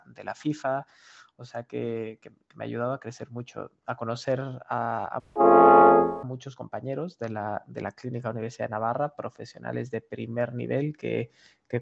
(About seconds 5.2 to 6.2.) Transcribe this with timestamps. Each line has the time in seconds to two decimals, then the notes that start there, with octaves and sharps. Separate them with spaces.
5.38 F2 A3 C#4 F4 G#4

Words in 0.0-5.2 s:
de la FIFA o sea que, que, me ha ayudado a crecer mucho, a conocer a, a